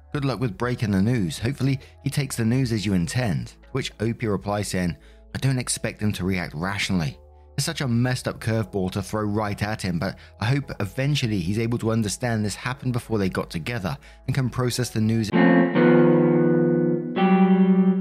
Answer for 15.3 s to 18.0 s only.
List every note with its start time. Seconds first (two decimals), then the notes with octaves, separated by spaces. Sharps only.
15.33 F3 A3 A#3 C4 C#4
15.75 D#3 F3 B3
17.16 F#3 G3 G4